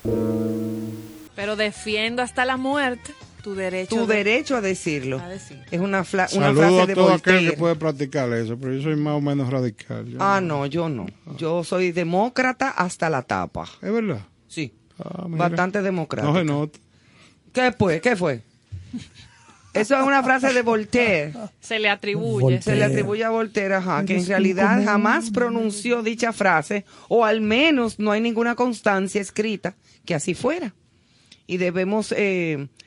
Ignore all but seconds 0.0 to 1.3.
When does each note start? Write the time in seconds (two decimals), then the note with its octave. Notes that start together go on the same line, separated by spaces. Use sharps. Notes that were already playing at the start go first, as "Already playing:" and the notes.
0.05 A2 D#4 A#4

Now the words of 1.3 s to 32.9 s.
Pero defiendo hasta la muerte tu derecho. Tu de- derecho a decirlo. A decir. Es una, fla- una Saludo frase a de todo aquel Voltaire. que puede practicar eso, pero yo soy más o menos radical. Yo Ah, no, yo no. Yo soy demócrata hasta la tapa. Es verdad. Sí. Ah. Bastante democrático. No se nota. ¿Qué fue? ¿Qué fue? Eso es una frase de Voltaire. Se le atribuye. Voltaire. Se le atribuye a Voltaire, ajá, que en realidad jamás un- pronunció dicha frase, o al menos no hay ninguna constancia escrita que así fuera. Y debemos eh,